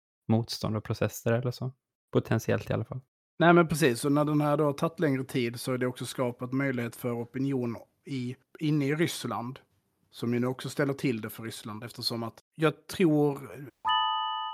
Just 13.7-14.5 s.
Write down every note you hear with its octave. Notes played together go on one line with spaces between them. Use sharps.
A5 B5 D#6 A6 F#7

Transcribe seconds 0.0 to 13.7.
motstånd och processer eller så. Potentiellt i alla fall. Nej men precis, och när den här då har tagit längre tid så är det också skapat möjlighet för opinion i, inne i Ryssland. Som ju nu också ställer till det för Ryssland eftersom att jag tror,